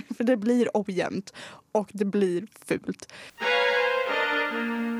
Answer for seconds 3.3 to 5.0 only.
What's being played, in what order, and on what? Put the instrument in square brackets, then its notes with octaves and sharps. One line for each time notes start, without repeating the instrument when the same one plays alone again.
[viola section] B4 C#5 F5 G#5 A#5
C5
D4 A#4 D#5
A#3